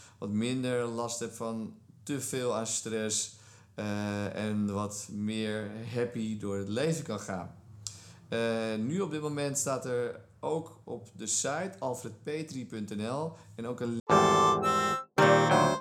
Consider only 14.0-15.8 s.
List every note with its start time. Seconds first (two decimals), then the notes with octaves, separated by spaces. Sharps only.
14.10 G#1 E2 G3 A4 C6 D6
14.63 C4 E6
15.18 A#2 D#3 G3 C4 D5
15.50 D2 F#3 C5 G5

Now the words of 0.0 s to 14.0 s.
wat minder last hebt van te veel aan stress uh, en wat meer happy door het leven kan gaan. Uh, nu op dit moment staat er ook op de site alfredpetri.nl en ook een